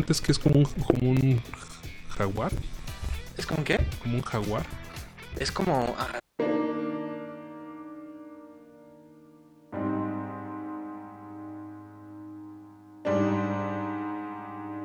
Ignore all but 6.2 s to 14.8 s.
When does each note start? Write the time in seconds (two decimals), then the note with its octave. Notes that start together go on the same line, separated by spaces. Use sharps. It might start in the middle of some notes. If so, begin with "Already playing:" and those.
6.39 D#3 A#3 D4
9.73 G#2 G3 C4 D#4
13.05 G#2 G3 D4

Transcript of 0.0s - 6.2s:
antes? Que es como un, como un jaguar. ¿Es como qué? Como un jaguar. Es como. Ah,